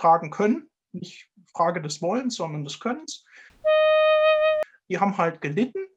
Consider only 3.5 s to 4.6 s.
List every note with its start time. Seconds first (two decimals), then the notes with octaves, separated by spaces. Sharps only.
3.64 D#5